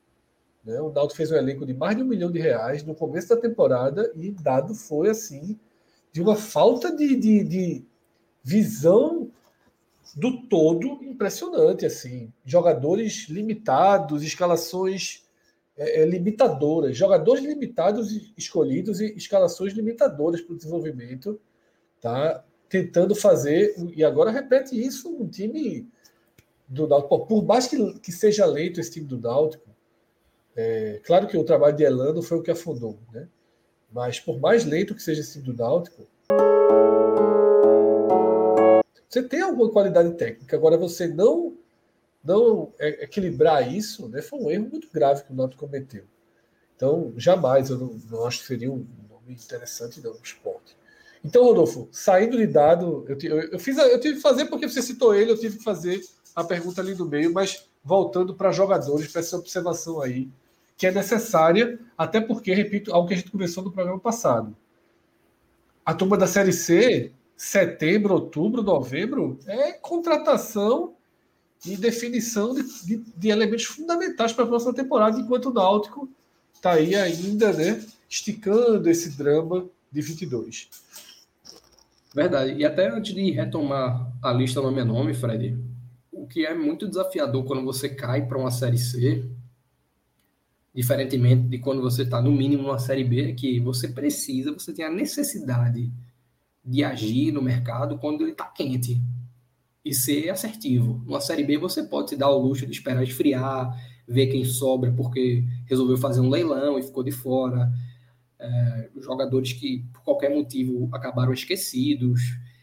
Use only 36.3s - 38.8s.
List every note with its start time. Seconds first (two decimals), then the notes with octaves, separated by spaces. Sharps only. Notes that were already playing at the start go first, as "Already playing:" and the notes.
Already playing: G#3 C#5
36.39 A4
36.69 A2
37.17 G#3
37.63 A2
38.10 F#3 A3
38.57 A2 C#5